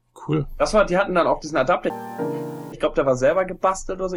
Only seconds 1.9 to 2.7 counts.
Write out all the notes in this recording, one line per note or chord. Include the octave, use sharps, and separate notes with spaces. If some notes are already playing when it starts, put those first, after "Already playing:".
Already playing: A#2 G3 A#3 G5 A5
C#2 C#3 E3 A#3 D4 A#4